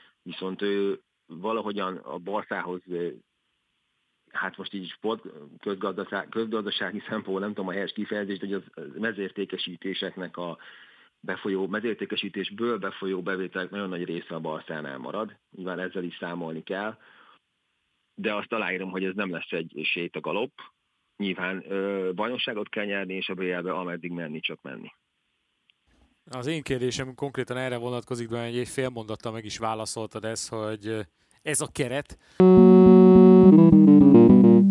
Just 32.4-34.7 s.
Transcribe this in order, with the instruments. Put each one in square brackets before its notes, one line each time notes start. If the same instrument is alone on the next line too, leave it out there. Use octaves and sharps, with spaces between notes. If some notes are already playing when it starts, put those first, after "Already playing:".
Already playing: [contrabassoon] F#3
[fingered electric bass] A#3
A#3
A#3
G3
[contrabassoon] D#3
E3
[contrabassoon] D#3 [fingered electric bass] G3
[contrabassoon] D3
[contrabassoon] C#3 [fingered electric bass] D4
[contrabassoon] A#2
[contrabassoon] B2 [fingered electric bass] G3
[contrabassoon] A#2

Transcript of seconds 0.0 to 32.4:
viszont ő valahogyan a Barszához hát most így sport közgazdaság, közgazdasági szempontból nem tudom a helyes kifejezést, hogy az mezértékesítéseknek a befolyó, mezértékesítésből befolyó bevételek nagyon nagy része a Barszánál marad. Nyilván ezzel is számolni kell, de azt aláírom, hogy ez nem lesz egy sét a galop, nyilván ö, bajnokságot kell nyerni, és a BL-be ameddig menni, csak menni. Az én kérdésem konkrétan erre vonatkozik, de egy fél mondattal meg is válaszoltad ezt, hogy ez a keret